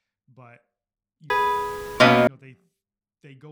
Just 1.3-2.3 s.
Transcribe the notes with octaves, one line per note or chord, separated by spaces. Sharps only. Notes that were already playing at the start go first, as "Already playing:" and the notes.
Already playing: G#4 B4
B2 A#3 C#4 B4 D#5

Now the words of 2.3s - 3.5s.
know they they go